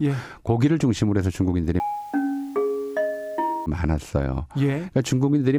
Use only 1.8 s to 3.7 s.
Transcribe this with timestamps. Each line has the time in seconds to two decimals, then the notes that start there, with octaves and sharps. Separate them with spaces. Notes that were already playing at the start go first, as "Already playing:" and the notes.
Already playing: G#5
2.14 C#4
2.56 G#4
2.97 D#5
3.38 E4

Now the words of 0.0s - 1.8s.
예. 고기를 중심으로 해서 중국인들이